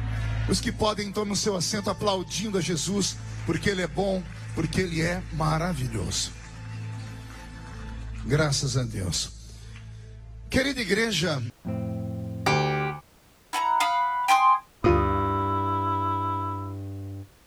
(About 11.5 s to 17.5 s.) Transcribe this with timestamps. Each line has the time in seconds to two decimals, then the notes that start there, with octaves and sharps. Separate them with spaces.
11.65 F2 A2 C4
12.46 D2 G4
13.53 E4 F#5 G#5 A#5
13.80 F5 F#5 B5 D#6
14.28 G5 G#5 C6 D#6
14.84 D2 G2 E4 F4 D#6